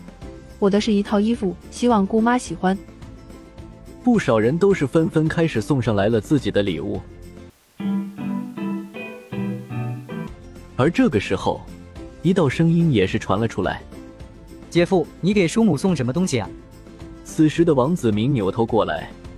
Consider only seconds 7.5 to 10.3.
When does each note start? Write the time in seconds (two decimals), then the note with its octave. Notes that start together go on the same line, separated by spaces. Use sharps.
7.80 G3 E4 A4
8.18 D3 G3 B3 D4
8.57 G3 E4 A4
8.94 A3 G4 B4
9.32 B2 G3 E4 G4 B4
9.70 B2 A3 D4
10.09 E3 A3 G4 B4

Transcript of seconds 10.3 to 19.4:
而这个时候，一道声音也是传了出来：“姐夫，你给叔母送什么东西啊？”此时的王子明扭头过来，